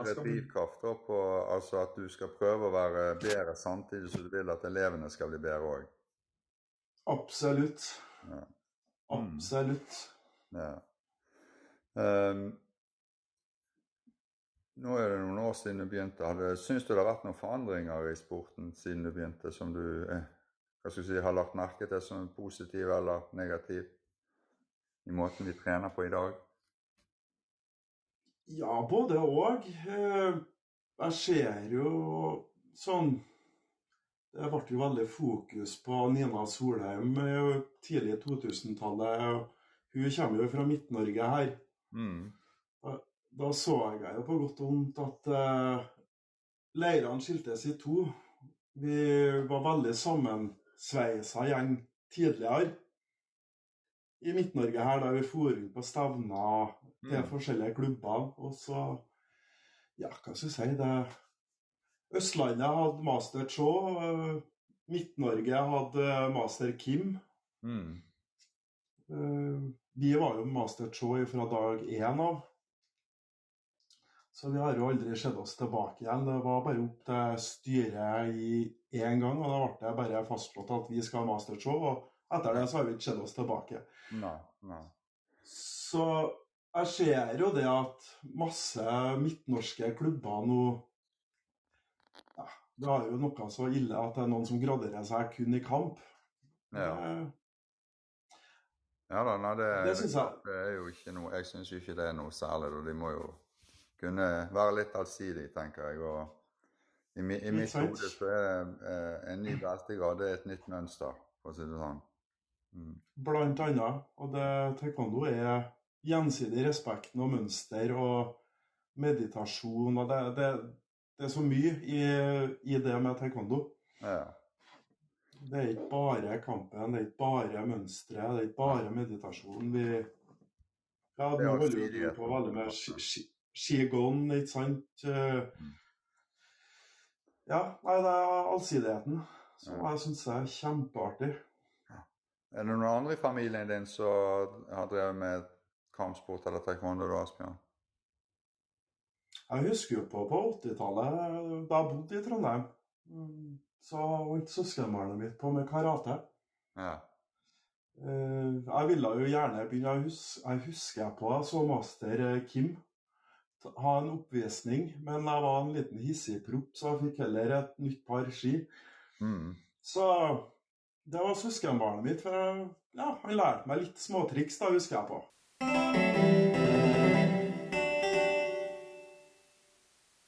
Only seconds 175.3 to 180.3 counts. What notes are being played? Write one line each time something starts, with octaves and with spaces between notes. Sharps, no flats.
C4
D4
C4 E4
F#3 A3
E3 G3
C3 E3
B2 D3
C3 E3
B2 D3
C3 E3
D3 F#3
E3 G3
D4 F#4
G4
D4 F#4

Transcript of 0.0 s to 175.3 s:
Jeg skal drivkraft på altså at du skal prøve å være bedre samtidig som du vil at elevene skal bli bedre òg. Absolutt. Ja. Absolutt. Ja. Um, nå er det noen år siden du begynte. Hadde, syns du det har vært noen forandringer i sporten siden du begynte, som du eh, si, har lagt merke til som positiv eller negativ i måten vi trener på i dag? Ja, både òg. Jeg ser jo sånn Det ble jo veldig fokus på Nina Solheim tidlig i 2000-tallet. Hun kommer jo fra Midt-Norge her. Mm. Da så jeg jo på godt og vondt at uh, leirene skiltes i to. Vi var veldig sammensveisa gjeng tidligere i Midt-Norge her, da vi for rundt på stevner til Mm. forskjellige klubber. Og så Ja, hva skal jeg si det Østlandet hadde Master Cho. eh, Midt-Norge hadde Master Kim. Mm. Eh, Vi var jo Master Cho fra dag én av. Så vi har jo aldri sett oss tilbake igjen. Det var bare opp til styret i én gang, og da ble det bare fastslått at vi skal ha Master Cho. Og etter det så har vi ikke sett oss tilbake. Nei, nei. Så jeg ser jo det at masse midtnorske klubber nå ja, Det er jo noe så ille at det er noen som graderer seg kun i kamp. Ja. Ja da, nei, det, Det synes jeg. det er jo ikke noe Jeg syns jo ikke det er noe særlig. Da. De må jo kunne være litt allsidige, tenker jeg. Og i, i mitt hode så er eh, en ny beltegrad et nytt mønster, for å si det sånn. Mm. Blant annet. Og det, taekwondo er gjensidig respekten og mønster og meditasjon. og Det, det, det er så mye i, i det med taekwondo. Ja. Det er ikke bare kampen, det er ikke bare mønsteret, det er ikke bare meditasjon. Vi ja, nå holder vi på veldig med skigon, ikke sant. Mm. Ja, nei, det er allsidigheten som jeg syns er kjempeartig. Er det noen andre i familien din som har drevet med kampsport eller taekwondo, da, Asbjørn? Jeg husker jo på på 80-tallet, da jeg bodde i Trondheim, mm, så holdt søskenbarnet mitt på med karate. Ja. Eh, Jeg ville jo gjerne begynne, jeg, huske jeg husker på jeg så master eh, Kim ha en oppvisning, men jeg var en liten hissigpropp, så jeg fikk heller et nytt par ski. Mm. Så det var søskenbarnet mitt. For jeg- ja, han lærte meg litt småtriks, da, husker jeg på.